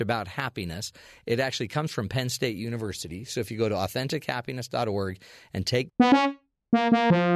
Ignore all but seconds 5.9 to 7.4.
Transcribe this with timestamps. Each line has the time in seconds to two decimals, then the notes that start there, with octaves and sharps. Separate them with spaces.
6.00 B3
6.12 C#4
6.73 A#3
6.92 A#3
7.10 F3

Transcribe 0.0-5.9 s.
about happiness. It actually comes from Penn State University. So if you go to authentichappiness.org and take